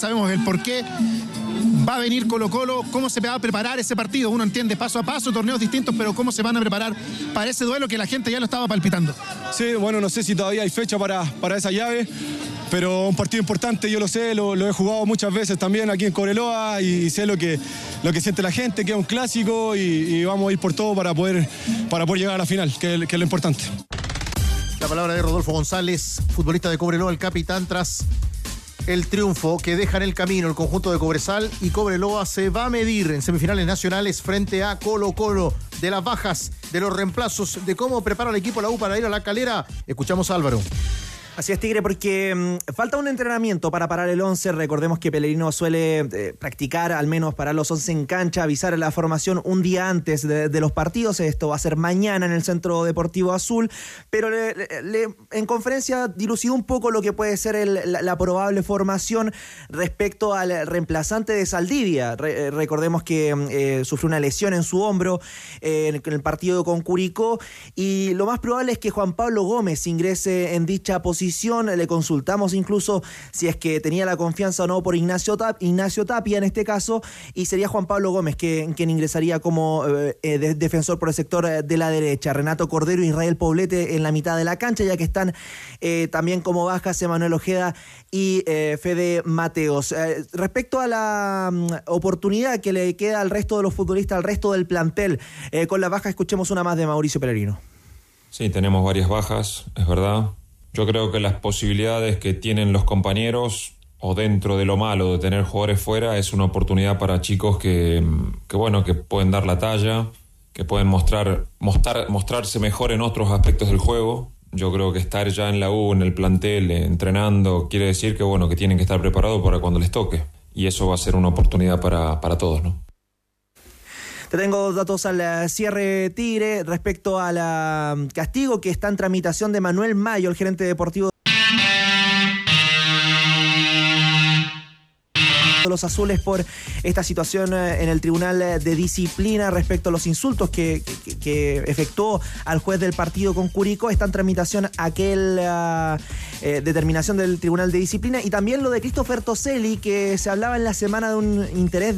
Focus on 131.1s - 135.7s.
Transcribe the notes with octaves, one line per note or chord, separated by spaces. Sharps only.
A3
G3
D#3
D#3
D3
D#3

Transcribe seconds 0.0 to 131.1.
sabemos el por qué. Va a venir Colo Colo, cómo se va a preparar ese partido. Uno entiende paso a paso, torneos distintos, pero cómo se van a preparar para ese duelo que la gente ya lo estaba palpitando. Sí, bueno, no sé si todavía hay fecha para, para esa llave, pero un partido importante, yo lo sé, lo, he jugado muchas veces también aquí en Cobreloa y sé lo que, lo que siente la gente, que es un clásico y, vamos a ir por todo para poder, para poder llegar a la final, que, es- que es lo importante. La palabra de Rodolfo González, futbolista de Cobreloa, el capitán tras el triunfo que deja en el camino el conjunto de Cobresal y Cobreloa se va a medir en semifinales nacionales frente a Colo Colo de las bajas, de los reemplazos, de cómo prepara el equipo la U para ir a la calera. Escuchamos a Álvaro. Así es, Tigre, porque mm, falta un entrenamiento para parar el 11. Recordemos que Pellerino suele eh, practicar, al menos parar los 11 en cancha, avisar a la formación un día antes de, los partidos. Esto va a ser mañana en el Centro Deportivo Azul. Pero le- en conferencia dilucidó un poco lo que puede ser la, probable formación respecto al reemplazante de Saldivia. Re- eh, recordemos que mm, eh, sufrió una lesión en su hombro en el partido con Curicó. Y lo más probable es que Juan Pablo Gómez ingrese en dicha posición. Le consultamos incluso si es que tenía la confianza o no por Ignacio, Tap- Ignacio Tapia en este caso. Y sería Juan Pablo Gómez que- quien ingresaría como eh, eh, de- defensor por el sector eh, de la derecha. Renato Cordero y Israel Poblete en la mitad de la cancha, ya que están también como bajas Emanuel Ojeda y eh, Fede Mateos. Respecto a la mm, oportunidad que le queda al resto de los futbolistas, al resto del plantel, con la baja escuchemos una más de Mauricio Pellerino. Sí, tenemos varias bajas, es verdad. Yo creo que las posibilidades que tienen los compañeros o dentro de lo malo de tener jugadores fuera es una oportunidad para chicos que, que bueno, que pueden dar la talla, que pueden mostrar, mostrar, mostrarse mejor en otros aspectos del juego. Yo creo que estar ya en la U, en el plantel, entrenando, quiere decir que bueno, que tienen que estar preparados para cuando les toque. Y eso va a ser una oportunidad para, para todos, ¿no? Te tengo datos al eh, cierre Tigre respecto al ah, castigo que está en tramitación de Manuel Mayo, el gerente deportivo